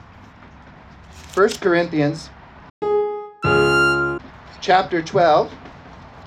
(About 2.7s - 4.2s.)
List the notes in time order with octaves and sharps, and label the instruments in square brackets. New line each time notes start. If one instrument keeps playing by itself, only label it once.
[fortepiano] G#4
[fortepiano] C#2 G#4 [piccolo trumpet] F6